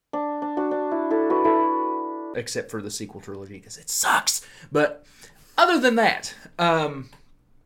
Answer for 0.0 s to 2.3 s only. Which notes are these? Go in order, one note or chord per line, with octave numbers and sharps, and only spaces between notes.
D4
D4
D4 F#4
D4
E4
E4 A4
F#4 B4
E4 A4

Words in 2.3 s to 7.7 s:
except for the sequel trilogy because it sucks but other than that um